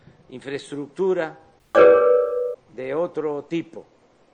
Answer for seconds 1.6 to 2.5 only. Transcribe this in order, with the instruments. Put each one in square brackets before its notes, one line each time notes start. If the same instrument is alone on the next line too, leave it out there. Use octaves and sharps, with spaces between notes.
[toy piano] G#4 A#4 B4 C#5 D5 D6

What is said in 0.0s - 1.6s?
infraestructura